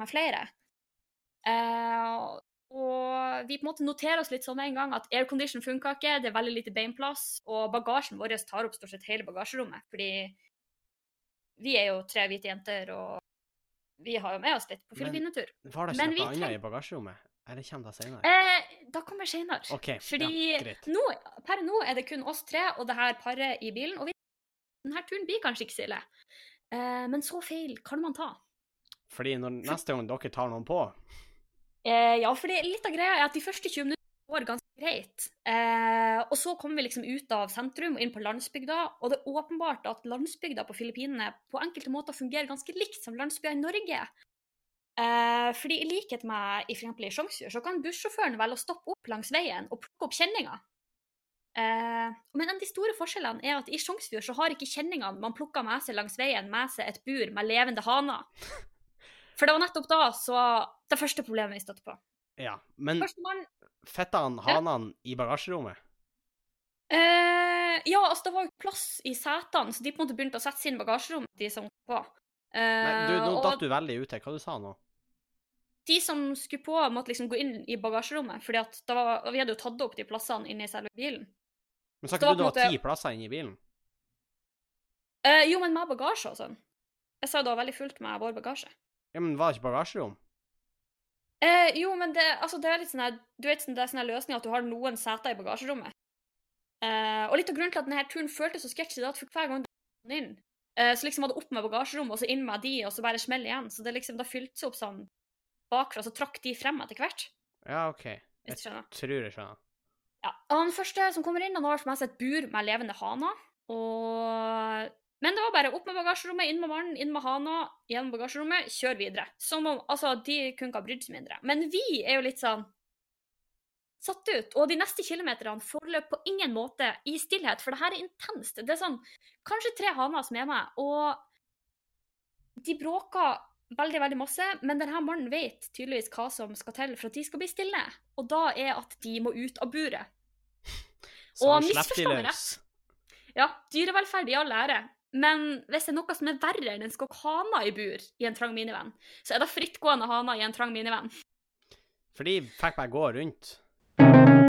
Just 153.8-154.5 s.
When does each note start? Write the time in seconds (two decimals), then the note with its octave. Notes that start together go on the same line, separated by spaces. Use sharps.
153.99 C3 D#3 C#4
154.14 C4
154.27 C#4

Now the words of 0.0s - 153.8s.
med flere. Uh, og vi på en måte noterer oss litt sånn med en gang at aircondition funka ikke, det er veldig lite beinplass, og bagasjen vår tar opp stort sett hele bagasjerommet. Fordi vi er jo tre hvite jenter, og vi har jo med oss litt på Men- filippinetur. Var det ikke vi noe annet i bagasjerommet? Eller kommer det senere? Eh, da kommer det senere. Okay, Fordi ja, nå, per nå er det kun oss tre og det her paret i bilen. Og vi, denne turen blir kanskje ikke så ille. Eh, men så feil kan man ta. Fordi når neste gang dere tar noen på Eh, ja, for litt av greia er at de første 20 minuttene går ganske greit. Eh, og så kommer vi liksom ut av sentrum og inn på landsbygda, og det er åpenbart at landsbygda på Filippinene på enkelte måter fungerer ganske likt som landsbygda i Norge. Eh, fordi i likhet med i, for i Sjongsfjord, så kan bussjåføren velge å stoppe opp langs veien og plukke opp kjenninger. Eh, men en av de store forskjellene er at i Sjongsfjord så har ikke kjenningene man plukker med seg langs veien, med seg et bur med levende haner. For det var nettopp da så det første problemet vi støtte på. Ja, men Førstemann fetta han hanene i bagasjerommet? eh, Ja, altså det var jo plass i setene, så de på en måte begynte å sette sin bagasjerom, de som på. Eh, Nei, du, nå og datt du veldig ut her. Hva du sa nå? de som skulle på, måtte liksom gå inn i bagasjerommet, fordi at var, vi hadde jo tatt opp de plassene inne i selve bilen. Men sa ikke du det var ti plasser inni bilen? Uh, jo, men med bagasje og sånn. Jeg sa jo det var veldig fullt med vår bagasje. Ja, men var det ikke bagasjerom? Uh, jo, men det, altså, det er litt sånn her Du vet, sånn- det er sånn løsning at du har noen seter i bagasjerommet. Uh, og litt av grunnen til at denne turen føltes så sketsjy, er at for hver gang du kom inn, eh, så liksom var det opp med bagasjerommet, og så inn med de, og så bare smell igjen. Så det liksom, det fylte seg opp sånn bakfra, så trakk de frem etter hvert. Ja, OK. Jeg. Tror jeg skjønner. Ja. Han første som kommer inn, han har som jeg seg et bur med levende haner. Og... Men det var bare opp med bagasjerommet, inn med mannen, inn med hana, gjennom bagasjerommet, kjør videre. Som om, altså, De kunne ikke ha brydd seg mindre. Men vi er jo litt sånn satt ut. Og de neste kilometerne forløp på ingen måte i stillhet, for det her er intenst. Det er sånn kanskje tre haner som er med, og de bråker veldig, veldig masse, men denne mannen vet tydeligvis hva som skal til for at de skal bli stille. Og da er at de må ut av buret. Så Og han slapp de misforstå meg løs. Ja, dyrevelferd i all ære. Men hvis det er noe som er verre enn en skokk haner i bur i en trang minivenn, så er det frittgående haner i en trang minivenn. For de fikk bare gå rundt.